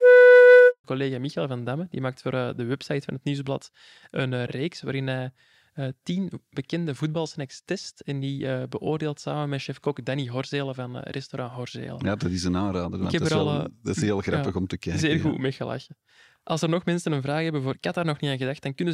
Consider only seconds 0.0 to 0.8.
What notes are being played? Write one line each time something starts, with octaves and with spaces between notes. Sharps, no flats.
B4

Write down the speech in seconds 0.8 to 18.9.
collega Michael van Damme, die maakt voor uh, de website van het Nieuwsblad een uh, reeks waarin hij tien bekende voetbalsnacks test en die beoordeelt samen met chef-kok Danny Horzelen van restaurant Horzelen. Ja, dat is een aanrader. Dat is, wel, dat, is heel grappig ja, om te kijken. Zeer goed ja. mee gelachen. Als er nog mensen een vraag hebben voor Qatar nog niet aan gedacht, dan kunnen